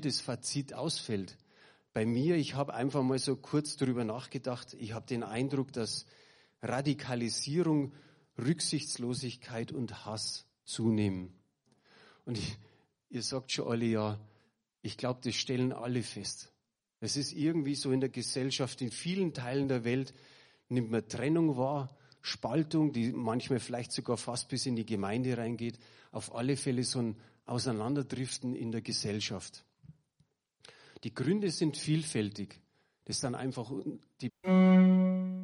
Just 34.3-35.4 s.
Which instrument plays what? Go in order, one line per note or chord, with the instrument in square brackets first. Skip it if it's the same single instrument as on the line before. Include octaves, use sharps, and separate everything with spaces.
[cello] F#3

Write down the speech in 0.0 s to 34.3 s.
das Fazit ausfällt. Bei mir, ich habe einfach mal so kurz darüber nachgedacht. Ich habe den Eindruck, dass Radikalisierung, Rücksichtslosigkeit und Hass zunehmen. Und ich, ihr sagt schon alle ja, ich glaube, das stellen alle fest. Es ist irgendwie so in der Gesellschaft, in vielen Teilen der Welt nimmt man Trennung wahr, Spaltung, die manchmal vielleicht sogar fast bis in die Gemeinde reingeht, auf alle Fälle so ein Auseinanderdriften in der Gesellschaft. Die Gründe sind vielfältig. Das sind einfach die